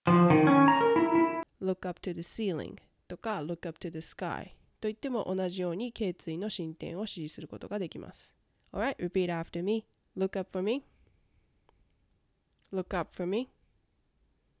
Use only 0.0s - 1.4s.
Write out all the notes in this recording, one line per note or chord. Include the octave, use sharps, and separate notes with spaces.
F3
D#3
C#4
A#5
A#4
E4
E4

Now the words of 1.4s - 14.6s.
look up to the ceiling とか look up to the sky と言っても同じように頸椎の進展を指示することができます。Alright, repeat after me. Look up for me. Look up for me.